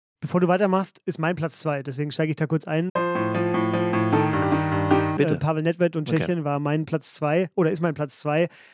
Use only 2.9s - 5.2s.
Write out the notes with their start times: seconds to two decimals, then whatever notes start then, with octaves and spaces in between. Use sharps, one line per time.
2.95 F3 C5
3.15 A2
3.34 F3
3.54 A2
3.73 F3
3.93 A2
4.12 D#3 A4
4.33 G2
4.42 G4
4.52 D#3
4.71 G2
4.91 D#3 G4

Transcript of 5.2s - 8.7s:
Äh, Pavel Nedved und Tschechien okay. war mein Platz zwei oder ist mein Platz zwei.